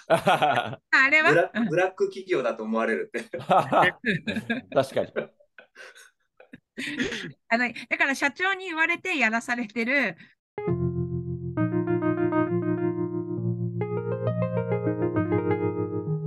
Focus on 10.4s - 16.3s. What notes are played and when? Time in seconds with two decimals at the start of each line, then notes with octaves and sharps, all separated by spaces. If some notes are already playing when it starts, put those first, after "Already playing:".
10.58 G#4
10.67 F2 C3 F3 F4
11.57 A#2 F3 D#4
11.72 F4
11.87 F4
12.02 D#4
12.17 F4
12.32 D#4
12.47 A#2 F3 F4
12.62 D#4
12.78 F4
13.37 A#2 F3
13.81 G#4
13.97 A#4
14.12 C5
14.26 A#2 F3 D#5
14.42 C5
14.57 A#4
14.72 G#4
14.87 D#4
15.02 F4
15.16 G#2 F3 D#4
15.25 F4
15.32 G#4
15.38 A#4
15.51 G#4
16.07 D#3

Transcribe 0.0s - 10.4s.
ああれは？うんブラック企業だと思われるって。確かに。あの、だから社長に言われてやらされてる